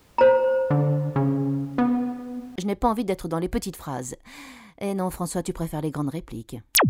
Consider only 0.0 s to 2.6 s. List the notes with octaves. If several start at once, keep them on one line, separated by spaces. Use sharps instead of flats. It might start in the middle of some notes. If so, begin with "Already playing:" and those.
C5 A#5
D3
C#3
B3